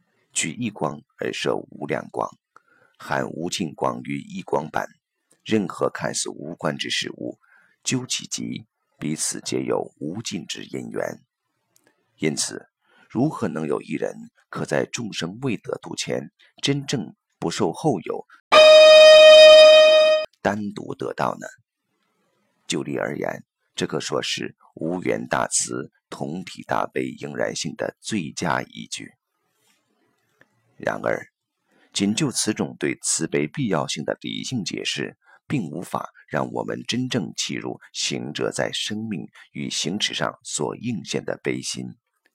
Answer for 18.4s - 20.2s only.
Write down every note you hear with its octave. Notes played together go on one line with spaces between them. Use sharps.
D#5 D#6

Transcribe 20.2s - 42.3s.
单独得到呢？就例而言，这可说是无缘大慈、同体大悲应然性的最佳依据。然而，仅就此种对慈悲必要性的理性解释，并无法让我们真正契入行者在生命与行持上所映现的悲心。